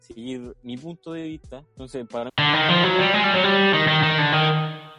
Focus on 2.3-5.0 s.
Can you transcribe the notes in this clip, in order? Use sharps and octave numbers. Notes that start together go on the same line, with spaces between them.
D3
D#3
F3
F#3
G3
G#3
G3
F#3
G3
D#3
D#3
D#3
D3
D#3